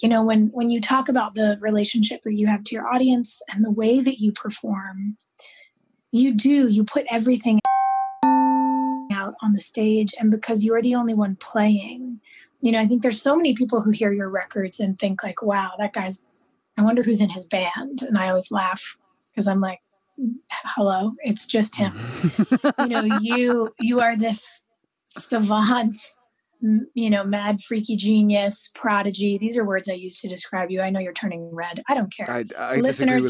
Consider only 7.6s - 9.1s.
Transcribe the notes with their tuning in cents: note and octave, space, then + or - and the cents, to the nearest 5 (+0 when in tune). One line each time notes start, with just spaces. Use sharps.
G5 -10 C6 +30
C4 +20 A5 +15